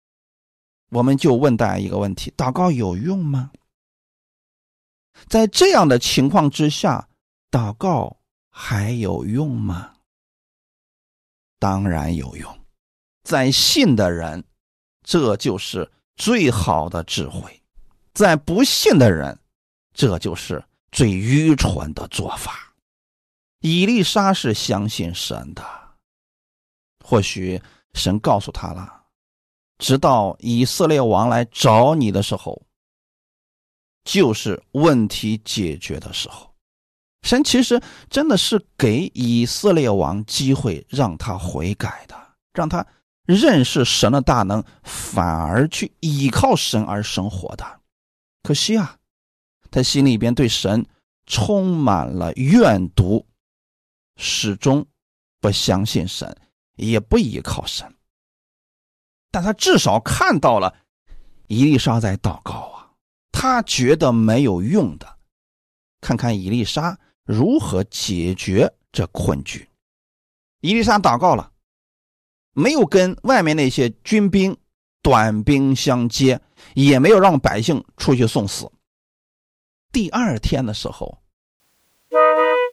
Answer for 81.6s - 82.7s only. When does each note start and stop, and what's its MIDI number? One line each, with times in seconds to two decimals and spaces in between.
82.12 82.53 63
82.12 82.34 71
82.36 82.64 71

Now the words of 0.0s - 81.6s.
我们就问大家一个问题：祷告有用吗？在这样的情况之下，祷告还有用吗？当然有用，在信的人，这就是最好的智慧。在不信的人，这就是最愚蠢的做法。伊丽莎是相信神的，或许神告诉他了，直到以色列王来找你的时候，就是问题解决的时候。神其实真的是给以色列王机会，让他悔改的，让他认识神的大能，反而去依靠神而生活的。可惜啊，他心里边对神充满了怨毒，始终不相信神，也不依靠神。但他至少看到了伊丽莎在祷告啊，他觉得没有用的，看看伊丽莎如何解决这困局。伊丽莎祷告了，没有跟外面那些军兵。短兵相接，也没有让百姓出去送死。第二天的时候，